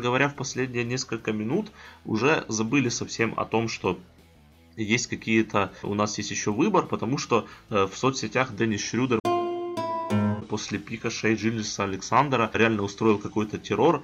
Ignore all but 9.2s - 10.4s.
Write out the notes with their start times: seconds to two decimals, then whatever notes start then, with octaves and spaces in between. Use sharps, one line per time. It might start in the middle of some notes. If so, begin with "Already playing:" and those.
9.25 F4
9.77 E4
10.10 G#2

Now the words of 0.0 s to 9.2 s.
говоря, в последние несколько минут уже забыли совсем о том, что есть какие-то, у нас есть еще выбор, потому что э, в соцсетях Деннис Шрюдер